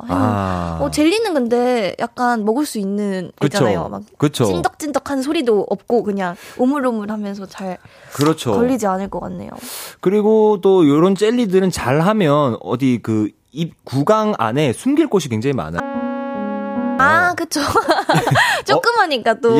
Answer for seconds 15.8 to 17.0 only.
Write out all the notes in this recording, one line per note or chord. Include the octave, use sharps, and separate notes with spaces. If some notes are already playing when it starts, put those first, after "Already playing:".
Already playing: B3 C#4
B3
G#3
B3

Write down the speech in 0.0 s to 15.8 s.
아. 어, 젤리는 근데 약간 먹을 수 있는 그쵸. 있잖아요. 막 그쵸. 찐덕찐덕한 소리도 없고 그냥 오물오물하면서 잘 그렇죠. 걸리지 않을 것 같네요. 그리고 또 요런 젤리들은 잘 하면 어디 그 입 구강 안에 숨길 곳이 굉장히 많아요.